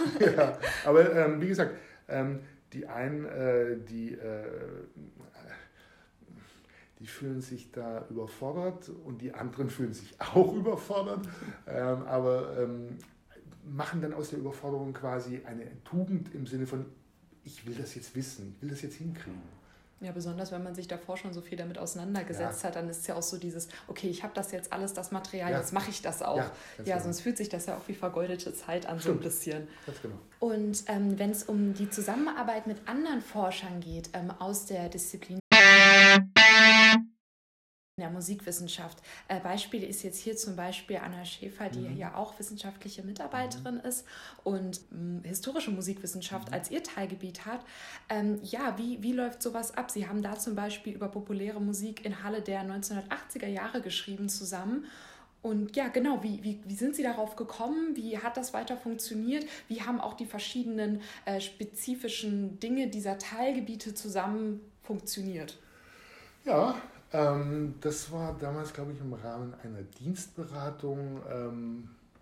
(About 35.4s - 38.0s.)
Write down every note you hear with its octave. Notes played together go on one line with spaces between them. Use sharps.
A3
G3
A3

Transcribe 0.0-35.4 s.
ja, aber ähm, wie gesagt, ähm, die einen, äh, die, äh, die fühlen sich da überfordert und die anderen fühlen sich auch überfordert, ähm, aber ähm, machen dann aus der Überforderung quasi eine Tugend im Sinne von, ich will das jetzt wissen, ich will das jetzt hinkriegen. Ja, besonders wenn man sich davor schon so viel damit auseinandergesetzt ja. hat, dann ist es ja auch so dieses, okay, ich habe das jetzt alles, das Material, ja. jetzt mache ich das auch. Ja, ja genau. sonst fühlt sich das ja auch wie vergeudete Zeit an, Stimmt. so ein bisschen. Ganz genau. Und ähm, wenn es um die Zusammenarbeit mit anderen Forschern geht, ähm, aus der Disziplin